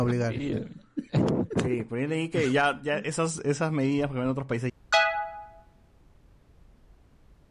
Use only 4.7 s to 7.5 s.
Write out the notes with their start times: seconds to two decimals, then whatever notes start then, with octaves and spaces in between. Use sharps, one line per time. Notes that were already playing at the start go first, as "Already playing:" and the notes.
4.93 E5 G#5 D#6 F#6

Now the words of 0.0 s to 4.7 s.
obligar. Sí, por ahí leí que ya, ya esas, esas medidas, porque en otros países